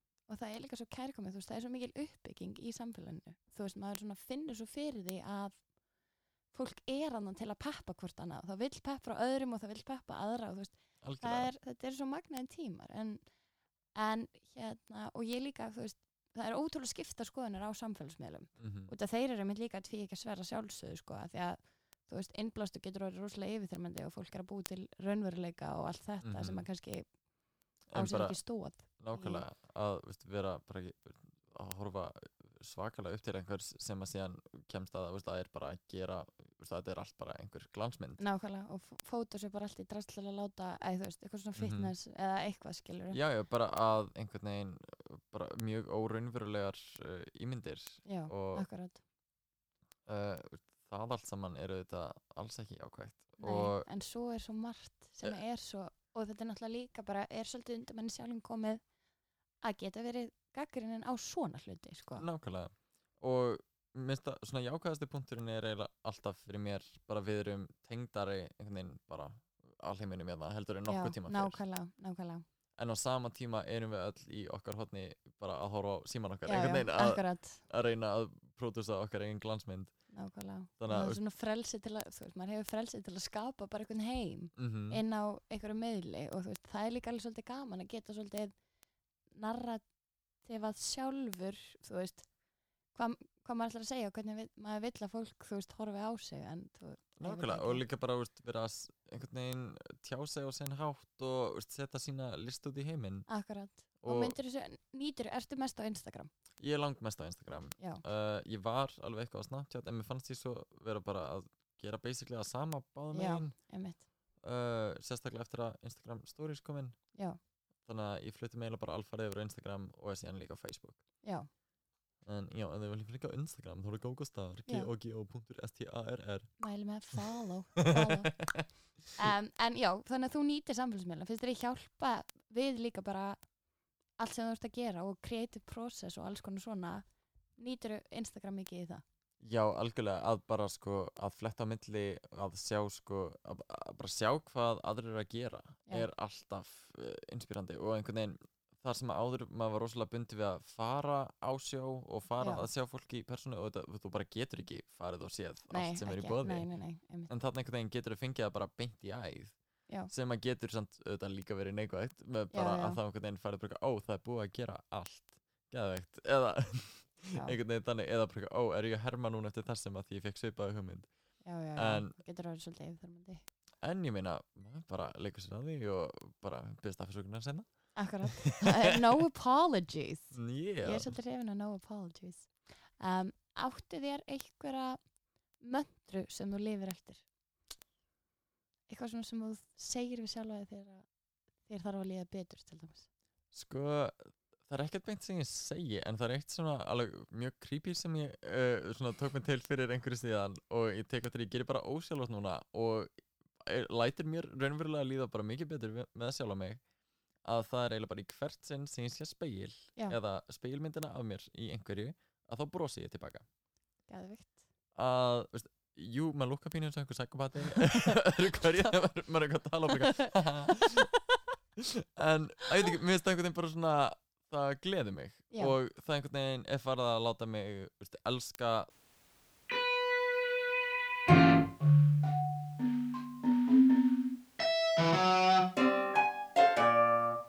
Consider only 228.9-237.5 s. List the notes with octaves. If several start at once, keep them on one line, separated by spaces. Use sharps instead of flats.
B4
G1 A#2 E3 G3 A3 C#4 F4
D3
F#5
B3
C6
B3
C4
B3
E5
E3
F#3
G3 C4
G#5
A4 C5 F5
A#2 D5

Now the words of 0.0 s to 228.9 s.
Og það er líka svo kærkomið, þú veist, það er svo mikil uppbygging í samfélaginu. Þú veist, maður svona finnur svo fyrir því að fólk er annan til að peppa hvort annað. Það vill peppa á öðrum og það vill peppa aðra og þú veist, það er, þetta er svo magnaðin tímar. En, en hérna, og ég líka, þú veist, það er ótrúlega skipta skoðunar á samfélagsmiðlum. mm Út af þeir eru mitt líka að tví ekki að sverra sjálfsögðu, sko, af því að þú veist, innblástu getur orðið rosalega yfirþyrmandi og fólk er að búi til raunveruleika og allt þetta Mhm. sem að kannski á en sér bara ekki stóð. nákvæmlega að veist, vera bara ekki að horfa svakalega upp til einhvers sem að síðan kemst að veist, að er bara að gera veist, að þetta er allt bara einhver glansmynd. Nákvæmlega og fóta sér bara allt í drast til að láta eða þú veist, eitthvað svona Mhm. fitness eða eitthvað skilur Já, já, bara að einhvern veginn bara mjög óraunverulegar uh, ímyndir Já, og- akkurat. uh, það allt saman eru þetta alls ekki ákvægt Nei, og En svo er svo margt sem er svo og þetta er náttúrulega líka bara er svolítið undir manni sjálfum komið að geta verið gaggrinin á svona hluti sko. nákvæmlega. Og minnst að svona jákvæðasti punkturinn er eiginlega alltaf fyrir mér bara við erum tengdari einhvern veginn bara alheiminum með það heldur en nokkuð tíma fyrr. nákvæmlega, nákvæmlega. En á sama tíma erum við öll í okkar hotni bara að horfa á síman okkar já, einhvern já, veginn að, akkurat. að reyna að pródúsa okkar eigin glansmynd. Nákvæmlega. Þannig að, það er svona frelsi til að, þú veist, maður hefur frelsi til að skapa bara einhvern heim mm inn á einhverju miðli og þú veist, það er líka alveg svolítið gaman að geta svolítið narrativað sjálfur þú veist hvað, hvað maður ætlar að segja og hvernig við, maður vill að fólk þú veist, horfi á sig en þú Nákvæmlega, og líka bara veist, vera einhvern veginn tjá sig á sinn hátt og veist, setja sína list út í heiminn. Akkurat. Og, og myndir þessu, nýtur, ertu mest á Instagram? Ég er langt mest á Instagram. Uh, ég var alveg eitthvað á Snapchat en mér fannst ég svo vera bara að gera basically að sama báðum já, megin. einmitt. Uh, sérstaklega eftir að Instagram stories kom inn. Já, þannig að ég flutti meila bara alfarið yfir Instagram og er síðan líka á Facebook. Já, en já, ef þið viljum líka á Instagram þá er það gógostar Já. g-o-g-o.s-t-a-r-r mæli með follow, follow. um, en já, þannig að þú nýtir samfélagsmiðla finnst þér að hjálpa við líka bara allt sem þú ert að gera og creative process og alls konar svona? Nýtir Instagram mikið í það Já, algjörlega að bara sko að fletta á milli að sjá sko að, að bara sjá hvað aðrir eru að gera Já. er alltaf uh, inspírandi og einhvern veginn þar sem áður maður var rosalega bundi við að fara á sjó og fara Já. að sjá fólki í persónu og þetta, þú bara getur ekki farið og séð nei, allt sem er í ekki. bóði nei, nei, en þarna einhvern veginn getur þú fengið það bara beint í æð Já. sem að getur samt auðvitað líka verið neikvægt með Já, bara já. að það einhvern veginn færið bara ó það er búið að gera allt geðveikt eða já, einhvern veginn þannig eða bara ó er ég að herma núna eftir þessum að því ég fekk svipaði hugmynd? Já, já, En- já. getur verið svolítið yfirþörmandi en ég meina bara leikur sér að því og bara byrðast afsökunar senna akkurat, Það no apologies. Yeah. ég er svolítið hrifin að no apologies. Um, áttu þér einhverja möndru sem þú lifir eftir? Eitthvað svona sem þú segir við þegar að- þér þarf að líða betur til dæmis? Sko það er ekkert beint sem ég segi en það er eitt svona alveg mjög creepy sem ég uh, svona tók mig til fyrir einhverju síðan og ég tek eftir ég gerir bara ósjálfátt núna og er, lætur mér raunverulega líða bara mikið betur með sjálfa mig að það er eiginlega bara í hvert sinn sem ég sé speil Já. eða speilmyndina af mér í einhverju að þá brosi ég tilbaka Geðvikt. að, veist, jú, maður lukka pínu eins og einhver psykopati öðru hverju, maður er eitthvað að tala bara en, að ég veit ekki, mér finnst það einhvern veginn bara svona það gleði mig. Já. og það einhvern veginn er farið að láta mig veist, elska